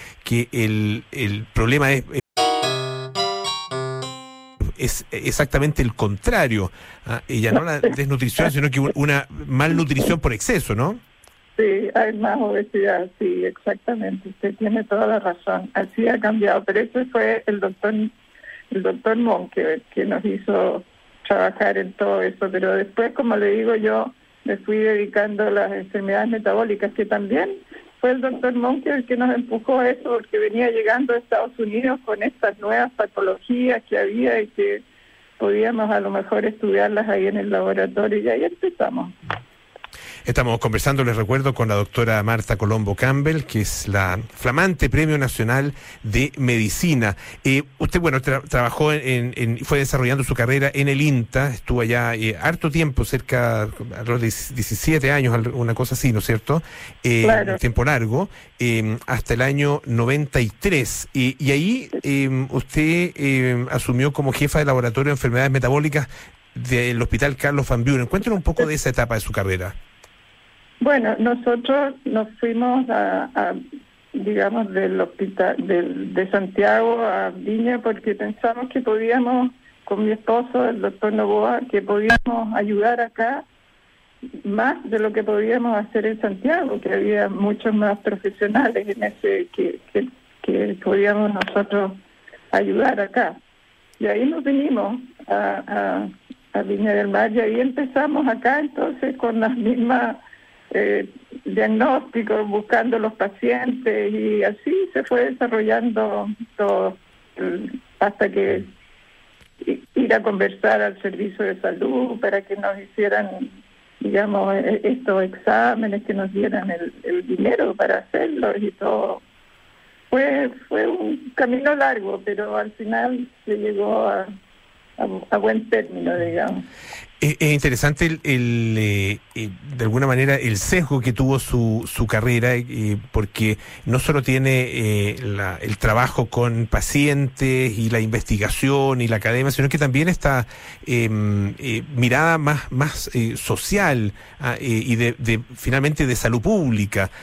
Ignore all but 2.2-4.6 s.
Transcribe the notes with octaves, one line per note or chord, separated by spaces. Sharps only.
D#4 E4 F#4 A#4 D#5 F#5
C3 D#5 E5 G#5
G3 F5 B5
G5 A#5 C#6
C3
C4